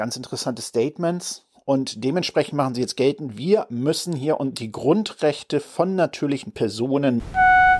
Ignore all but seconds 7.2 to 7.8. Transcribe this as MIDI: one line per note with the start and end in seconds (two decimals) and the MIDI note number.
7.37 7.75 78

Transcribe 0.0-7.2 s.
Ganz interessante Statements. Und dementsprechend machen sie jetzt geltend, wir müssen hier und die Grundrechte von natürlichen Personen